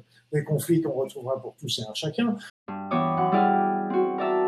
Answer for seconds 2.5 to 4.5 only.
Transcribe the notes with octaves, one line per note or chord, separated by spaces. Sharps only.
G2
E3 B3 G4 C#5 D6 D#6
F#2 F#5
G3 E4 G4 G#4 D5 F6
C4 F#4
A#4 D5 E5 A5